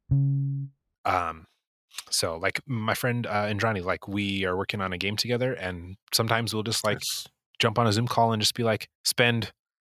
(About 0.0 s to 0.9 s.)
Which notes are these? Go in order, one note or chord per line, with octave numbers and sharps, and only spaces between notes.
C#3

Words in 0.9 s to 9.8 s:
Um so like my friend uh Andrani, like we are working on a game together and sometimes we'll just like It's- jump on a zoom call and just be like spend